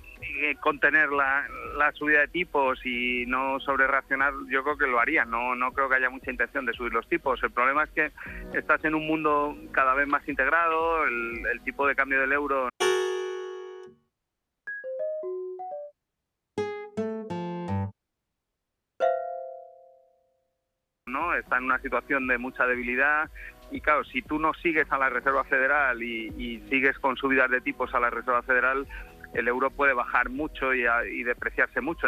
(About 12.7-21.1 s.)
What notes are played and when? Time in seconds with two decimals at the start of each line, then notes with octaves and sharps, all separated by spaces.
12.81 F#4 G#4 A#4 A5 A#5
14.67 G#6
14.84 C5
14.99 D#5
15.23 F#4
15.59 F#5
15.71 D5
16.58 G#4
16.97 A3
17.30 F3
17.68 G2
19.00 B4 C5 E5 F5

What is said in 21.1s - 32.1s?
no está en una situación de mucha debilidad y claro, si tú no sigues a la Reserva Federal y, sigues con subidas de tipos a la Reserva Federal, el euro puede bajar mucho y, depreciarse mucho.